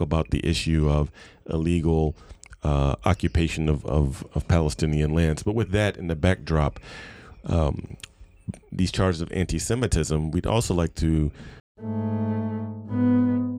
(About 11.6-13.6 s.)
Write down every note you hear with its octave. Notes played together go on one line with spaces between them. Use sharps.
G#2 A3
G#2 B3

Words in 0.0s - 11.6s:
about the issue of illegal uh, occupation of, of, of Palestinian lands. But with that in the backdrop. Um, these charges of anti-Semitism, we'd also like to